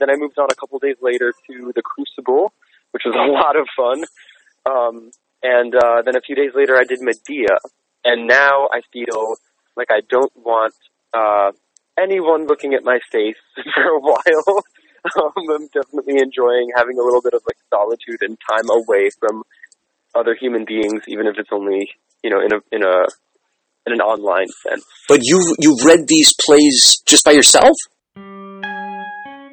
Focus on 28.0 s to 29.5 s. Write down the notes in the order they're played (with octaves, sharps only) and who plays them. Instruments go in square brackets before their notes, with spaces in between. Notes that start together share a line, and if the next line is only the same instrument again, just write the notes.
[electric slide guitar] G3
[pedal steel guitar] G#5
[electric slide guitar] C#4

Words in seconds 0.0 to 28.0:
Then I moved on a couple days later to the Crucible, which was a lot of fun. Um, and uh, then a few days later, I did Medea. And now I feel like I don't want uh, anyone looking at my face for a while. um, I'm definitely enjoying having a little bit of like solitude and time away from other human beings, even if it's only you know in a in a in an online sense. But you you've read these plays just by yourself